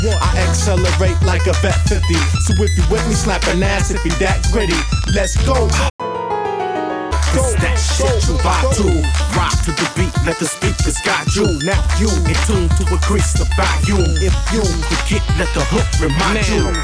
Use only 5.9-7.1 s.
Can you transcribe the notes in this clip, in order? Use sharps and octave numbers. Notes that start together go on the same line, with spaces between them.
A2 F3 A3 B4 B5
A#4 A#5
G#4 G#5
G4 G5
F#4 F#5
D#4 D#5
C#5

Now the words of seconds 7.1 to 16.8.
It's that shit you vibe to. Rock to the beat, let the speakers guide you. Now you in tune to increase the volume. If you forget, let the hook remind you.